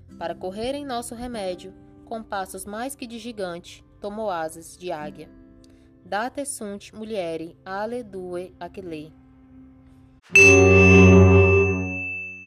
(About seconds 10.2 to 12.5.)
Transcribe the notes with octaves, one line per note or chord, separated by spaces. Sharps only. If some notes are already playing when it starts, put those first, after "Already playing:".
F#2 G4 E7